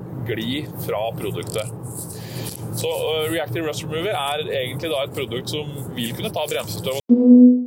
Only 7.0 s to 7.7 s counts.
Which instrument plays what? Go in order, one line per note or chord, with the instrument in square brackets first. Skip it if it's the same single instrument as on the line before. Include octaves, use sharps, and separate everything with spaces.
[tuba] B3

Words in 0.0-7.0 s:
glid fra produktet. Så uh, Reactive Rust Remover er egentlig da et produkt som vil kunne ta bremsestøv